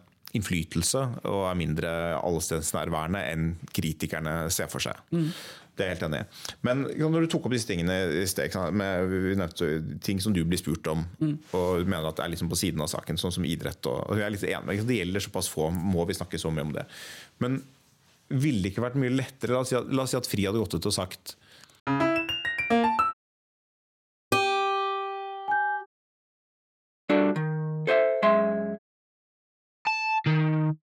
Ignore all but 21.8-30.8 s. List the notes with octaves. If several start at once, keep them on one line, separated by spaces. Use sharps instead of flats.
C#3
E4
E7
F7
A#6
D7
A#3
A5
E6
G4 D#7
G#5 G6
G3 D4 F#4 A4
D#3
A4 C5 D#5 E5
F#2 G#3 E5 C6
A5
D#3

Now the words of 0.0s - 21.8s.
innflytelse og er mindre allestedsnærværende enn kritikerne ser for seg. Mm. Det er jeg helt enig i. Men når du tok opp disse tingene i sted, med, nevnte ting som du blir spurt om, mm. og mener at det er liksom på siden av saken, sånn som idrett og, og jeg er litt enig, Det gjelder såpass få, må vi snakke så mye om det. Men ville det ikke vært mye lettere La oss si at, la oss si at Fri hadde gått ut og sagt